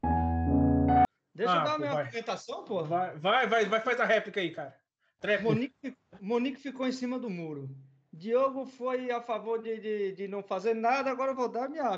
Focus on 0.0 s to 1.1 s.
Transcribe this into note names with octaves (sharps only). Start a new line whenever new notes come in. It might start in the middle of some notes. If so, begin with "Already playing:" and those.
E2 G#5
C#3 G#3 B3
F#5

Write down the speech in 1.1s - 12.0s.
Deixa ah, eu dar a minha vai. apresentação, pô. Vai, vai, vai, vai, faz a réplica aí, cara. Monique, Monique ficou em cima do muro. Diogo foi a favor de, de, de, não fazer nada, agora eu vou dar minha,